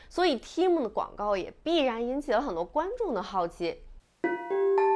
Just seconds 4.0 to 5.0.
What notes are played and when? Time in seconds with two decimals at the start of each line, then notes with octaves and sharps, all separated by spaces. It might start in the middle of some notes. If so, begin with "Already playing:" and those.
4.24 F4
4.50 G4
4.78 A5